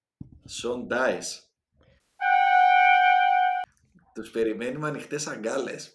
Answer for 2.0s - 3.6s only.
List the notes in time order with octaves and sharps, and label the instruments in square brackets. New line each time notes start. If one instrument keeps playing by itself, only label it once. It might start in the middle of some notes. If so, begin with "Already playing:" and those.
[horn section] F#5 G5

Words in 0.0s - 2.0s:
Σον Dice.